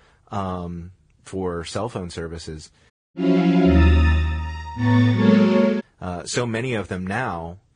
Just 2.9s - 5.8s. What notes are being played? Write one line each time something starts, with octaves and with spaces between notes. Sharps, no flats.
F3 F#3 C#4 E4 F5
D#2 A#5 D#6 E6 A6
A#5
A2 B3 A#5 C#6 A6
F#3 G#3 A#3 A4 A#4 C#5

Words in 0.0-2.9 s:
um, for cell phone services